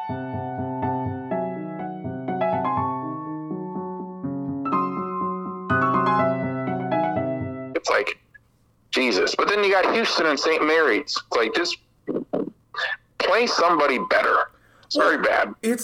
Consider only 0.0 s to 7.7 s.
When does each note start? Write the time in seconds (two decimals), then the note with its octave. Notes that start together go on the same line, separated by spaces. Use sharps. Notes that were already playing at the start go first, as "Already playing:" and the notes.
Already playing: F#5 A5
0.09 C3
0.33 C3
0.58 C3
0.82 C3 F#5 A5
1.06 C3
1.31 F#3 E5 G#5
1.55 D#3
1.79 F#3 F#5
2.04 C3
2.28 F#3 F#5
2.41 E5 G#5
2.52 C3 F#5 A5
2.65 G#5 C6
2.77 C3 A5 C#6
3.02 D#3
3.26 D#3
3.50 F#3
3.75 F#3
4.00 F#3
4.23 C#3
4.48 C#3
4.65 E6
4.72 F#3 C6 D#6
4.97 F#3
5.21 F#3
5.45 F#3
5.70 C3 D#6 F#6
5.81 C#6 E6
5.94 F#3 C6 D#6
6.06 G#5 C6
6.18 C3 E5
6.43 C3
6.67 F#3 F#5
6.80 F#5
6.91 D#3 E5 G#5
7.03 F#5
7.16 C3 E5
7.41 C3